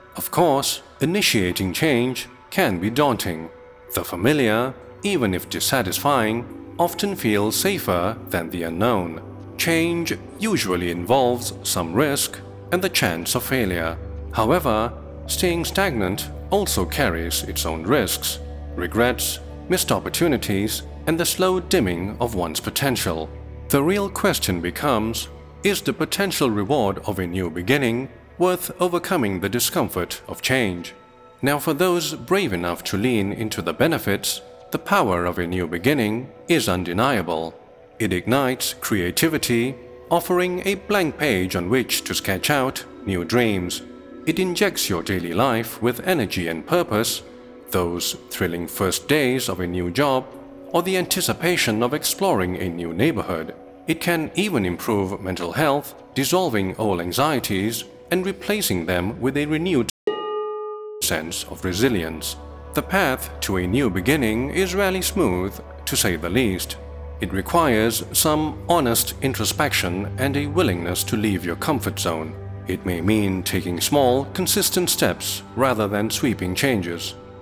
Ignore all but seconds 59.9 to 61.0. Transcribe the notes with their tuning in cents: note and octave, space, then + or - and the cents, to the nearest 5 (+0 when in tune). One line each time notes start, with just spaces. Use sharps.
G#4 +40